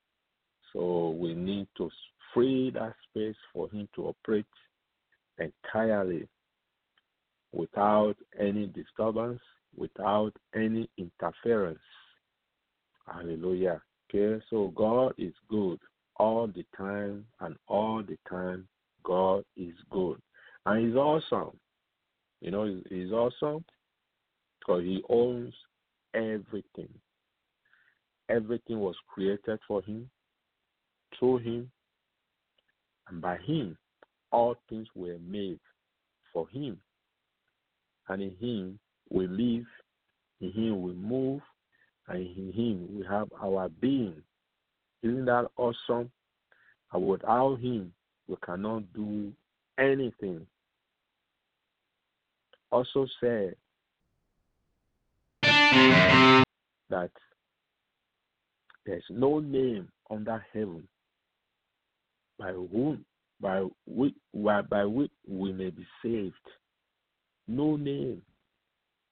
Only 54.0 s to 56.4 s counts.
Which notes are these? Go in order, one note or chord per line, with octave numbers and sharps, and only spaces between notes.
D4
C3
F#2
C3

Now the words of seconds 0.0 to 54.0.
So we need to free that space for him to operate entirely without any disturbance, without any interference. Hallelujah. Okay, so God is good all the time, and all the time, God is good. And He's awesome. You know, He's, awesome because He owns everything. Everything was created for Him, through Him, and by Him, all things were made for Him. And in Him we live, in Him we move, and in Him we have our being. Isn't that awesome? And without Him, we cannot do anything. Also said